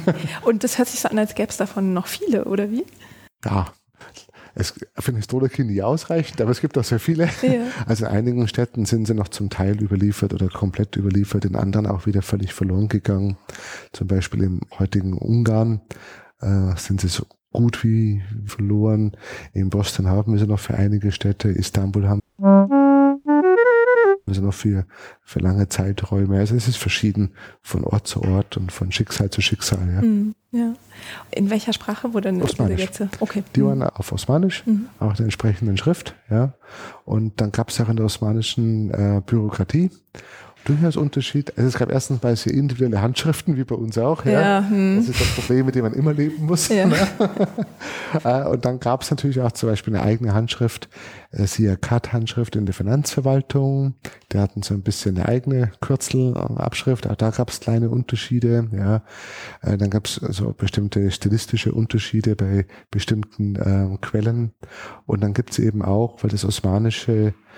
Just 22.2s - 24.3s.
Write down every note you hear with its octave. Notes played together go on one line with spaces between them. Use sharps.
G3
C#4
D4
F#4
A#4
B4
A#4
B4
A#4
G4